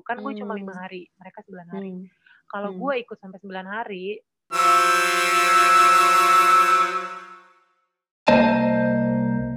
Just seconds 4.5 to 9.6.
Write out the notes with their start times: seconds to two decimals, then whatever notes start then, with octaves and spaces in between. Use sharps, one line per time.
4.53 F3 F#3 E6
8.28 C2 A#3 C5 D#5 A5